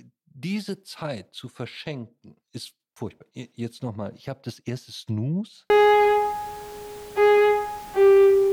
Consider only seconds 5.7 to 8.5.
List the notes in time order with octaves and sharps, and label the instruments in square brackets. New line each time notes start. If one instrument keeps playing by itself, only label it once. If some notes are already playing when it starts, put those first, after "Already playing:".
Already playing: [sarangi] G#4
G#4
G4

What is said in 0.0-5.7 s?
diese Zeit zu verschenken, ist furchtbar. Jetzt nochmal, ich habe das erste Snooze.